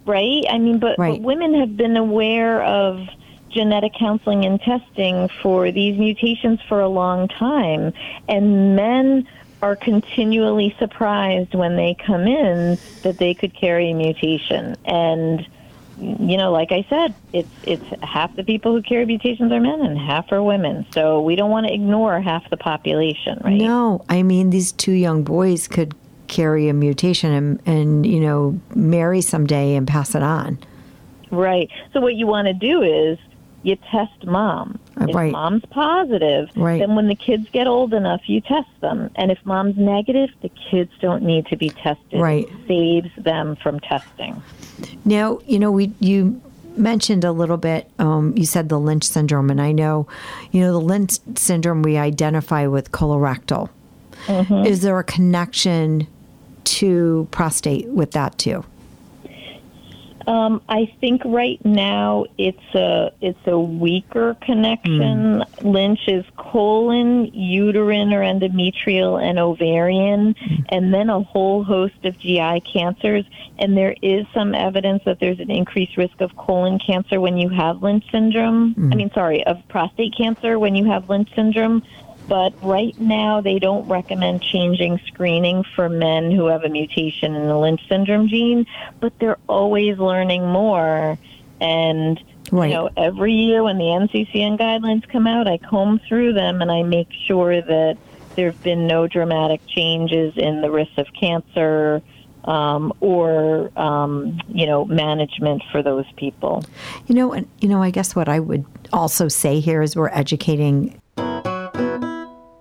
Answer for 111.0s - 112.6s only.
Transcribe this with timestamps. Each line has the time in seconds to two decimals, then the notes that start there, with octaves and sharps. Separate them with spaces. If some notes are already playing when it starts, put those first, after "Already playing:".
111.17 F#2 C#3 F#3 B3 E4
111.45 F#3 F#4
111.74 F#2 C#3 F#3 B3 E4
112.02 E4